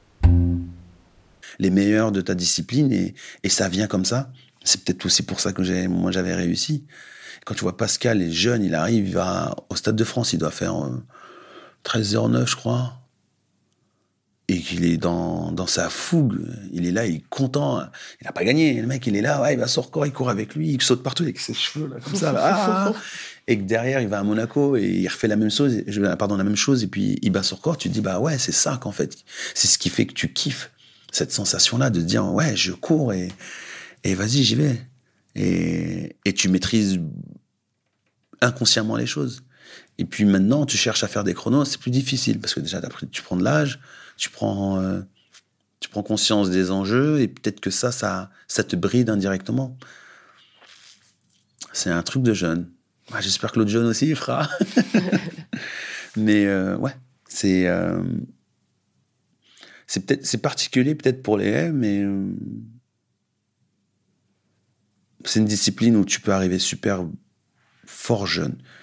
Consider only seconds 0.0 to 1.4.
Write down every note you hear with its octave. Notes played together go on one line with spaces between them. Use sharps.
F2